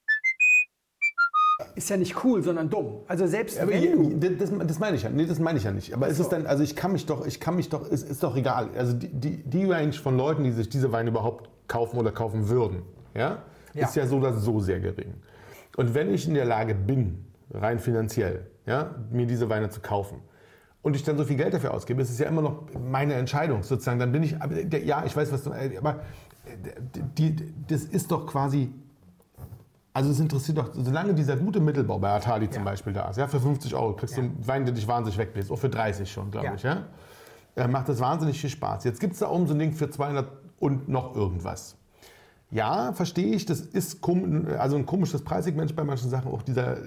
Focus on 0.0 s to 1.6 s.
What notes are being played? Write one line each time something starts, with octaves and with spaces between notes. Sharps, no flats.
A6
C7
D#7
D7
F6
D#6